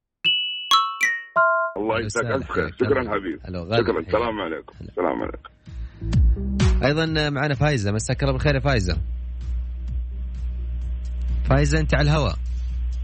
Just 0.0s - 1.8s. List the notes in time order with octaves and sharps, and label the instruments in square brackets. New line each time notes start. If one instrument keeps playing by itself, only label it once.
[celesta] E7 F#7
[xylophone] C#6 E6
A#6 B6 D7
[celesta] E5 C6 F6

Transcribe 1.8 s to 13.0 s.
الله يجزاك ألف خير. شكرا حبيبي. شكرا. السلام عليكم. السلام عليكم. أيضا معنا فايزة. مساك الله بالخير يا فايزة. فايزة أنت على الهواء.